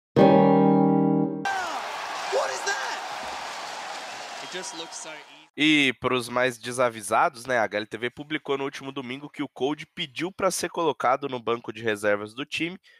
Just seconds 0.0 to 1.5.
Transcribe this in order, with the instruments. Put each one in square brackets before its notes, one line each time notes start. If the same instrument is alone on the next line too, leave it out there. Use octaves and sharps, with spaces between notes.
[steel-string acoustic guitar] D#3 G3 C#4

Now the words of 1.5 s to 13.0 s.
What is that? It just looks so easy. E para os mais desavisados, né, a HLTV publicou no último domingo que o Cold pediu para ser colocado no banco de reservas do time,